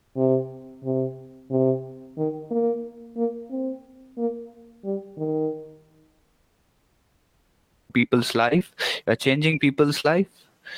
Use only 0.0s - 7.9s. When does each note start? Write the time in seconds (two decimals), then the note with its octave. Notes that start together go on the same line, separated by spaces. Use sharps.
0.17 C3
0.84 C3
1.51 C3
2.17 D#3
2.51 A#3
3.17 A#3
3.51 C4
4.18 A#3
4.85 G3
5.18 D#3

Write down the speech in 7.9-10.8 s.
people's life you're changing people's life